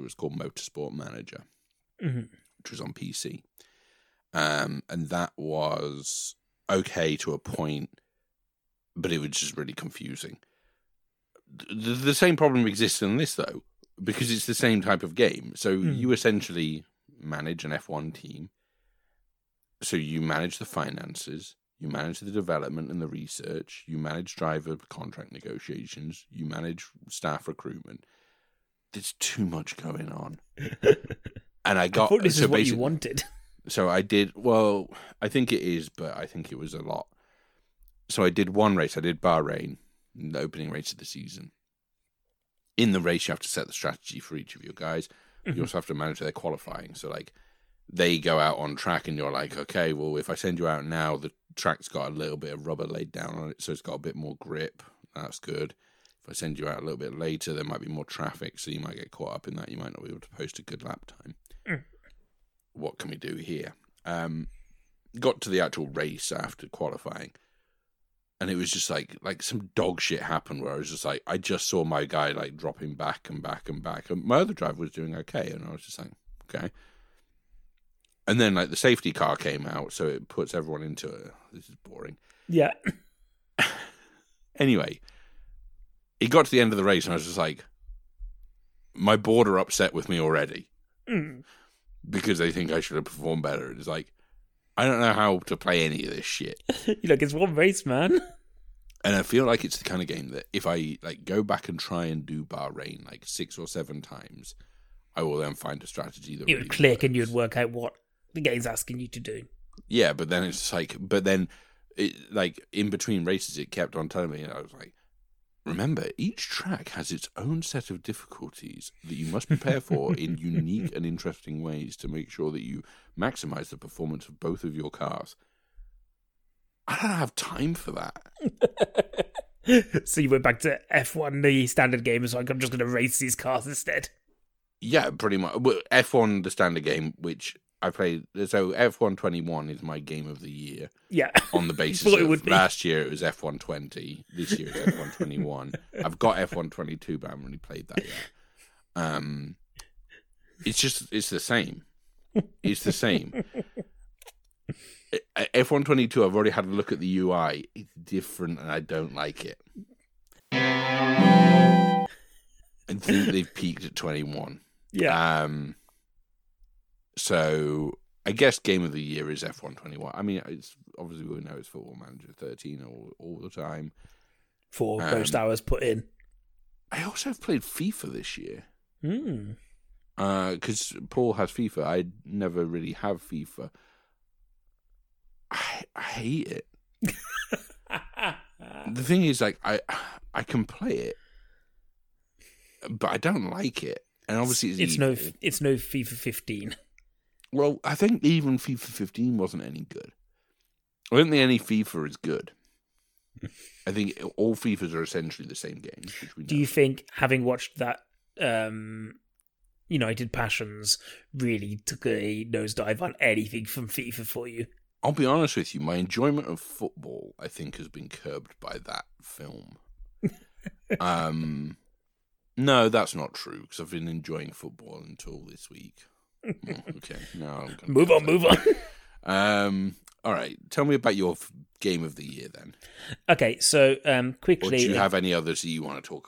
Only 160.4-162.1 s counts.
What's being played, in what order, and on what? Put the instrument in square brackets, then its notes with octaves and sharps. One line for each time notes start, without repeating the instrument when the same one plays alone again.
[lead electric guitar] C3 [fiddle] B3
[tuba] F3 [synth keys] G3 D4 [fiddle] B4 G5